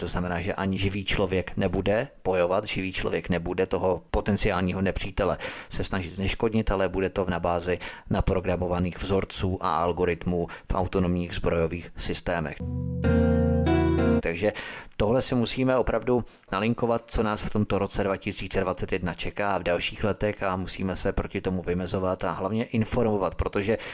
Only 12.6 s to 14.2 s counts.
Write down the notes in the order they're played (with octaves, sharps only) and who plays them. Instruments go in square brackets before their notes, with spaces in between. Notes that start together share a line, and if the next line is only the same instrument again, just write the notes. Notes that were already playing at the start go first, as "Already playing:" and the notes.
Already playing: [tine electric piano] E2 C3 F3 [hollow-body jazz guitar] B3
[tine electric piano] E2 C#3 E3 [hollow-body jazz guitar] A#3 C4
[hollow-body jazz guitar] E4 F#4
A#3 C4